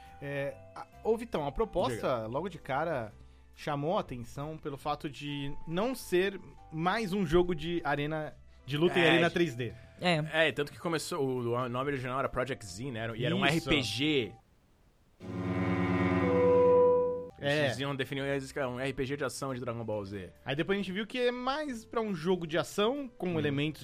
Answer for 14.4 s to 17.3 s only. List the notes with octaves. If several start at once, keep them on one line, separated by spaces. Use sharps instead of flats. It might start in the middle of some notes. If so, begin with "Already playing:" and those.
F#2 A2 F3
B4